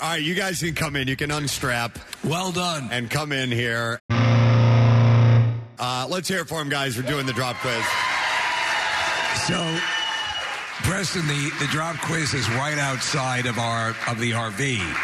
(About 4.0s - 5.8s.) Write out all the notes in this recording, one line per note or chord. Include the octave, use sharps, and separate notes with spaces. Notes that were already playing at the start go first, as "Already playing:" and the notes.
A#2 C4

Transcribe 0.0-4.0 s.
All right, you guys can come in. You can unstrap Well done. and come in here.